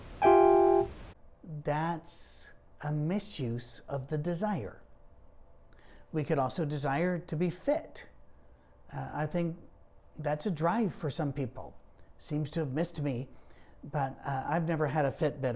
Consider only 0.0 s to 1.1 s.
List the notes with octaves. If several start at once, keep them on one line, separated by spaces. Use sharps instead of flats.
F4 G4 E5 G5 G#5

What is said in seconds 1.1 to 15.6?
that's a misuse of the desire. We could also desire to be fit. Uh, I think that's a drive for some people. Seems to have missed me, but uh, I've never had a Fitbit.